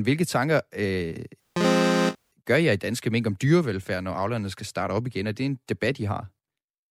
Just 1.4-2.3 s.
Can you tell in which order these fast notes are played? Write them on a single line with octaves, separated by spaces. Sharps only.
F3 G#3 C4